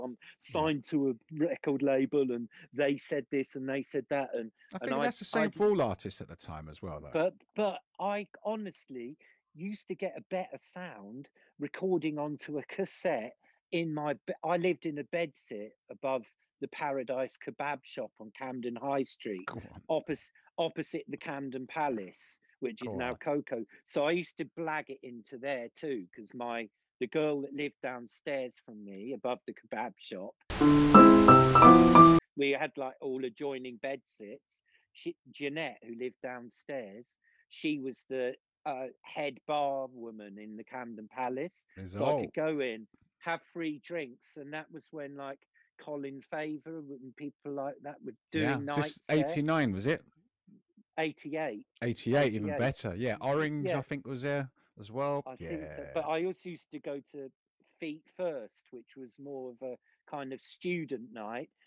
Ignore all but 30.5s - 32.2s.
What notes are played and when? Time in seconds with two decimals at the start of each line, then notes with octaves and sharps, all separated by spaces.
30.61 D3
30.94 G#3 C4 E4 E6
31.28 C3 E6
31.55 E6
31.62 F3 B3 E4 D6
31.95 E3 D6